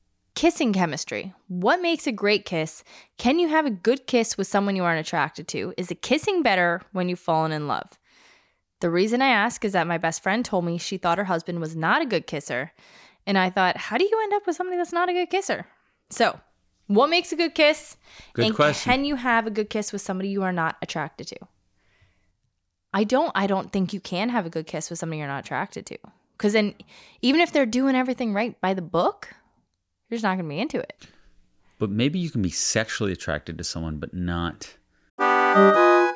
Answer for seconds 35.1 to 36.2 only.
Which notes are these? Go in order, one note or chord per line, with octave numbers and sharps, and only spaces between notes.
B3 D4 G4
G3 D#5
F4 B4 G#5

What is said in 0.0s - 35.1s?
kissing chemistry. What makes a great kiss? Can you have a good kiss with someone you aren't attracted to? Is the kissing better when you've fallen in love? The reason I ask is that my best friend told me she thought her husband was not a good kisser. And I thought, how do you end up with somebody that's not a good kisser? So, what makes a good kiss? Good and question. can you have a good kiss with somebody you are not attracted to? I don't I don't think you can have a good kiss with somebody you're not attracted to. Cuz then even if they're doing everything right by the book, you're just not going to be into it. But maybe you can be sexually attracted to someone but not